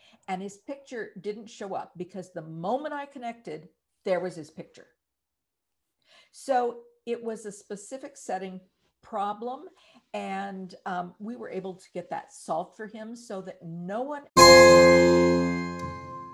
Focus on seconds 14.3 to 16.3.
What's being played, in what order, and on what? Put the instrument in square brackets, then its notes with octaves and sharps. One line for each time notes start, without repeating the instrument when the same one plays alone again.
[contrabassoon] F2 [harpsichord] C5 G#5 C6